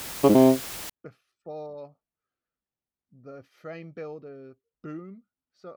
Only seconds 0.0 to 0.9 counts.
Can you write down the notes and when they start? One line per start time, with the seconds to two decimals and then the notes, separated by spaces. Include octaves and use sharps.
0.23 C#3
0.29 G#2
0.35 C3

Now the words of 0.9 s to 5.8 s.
before the frame builder boom sort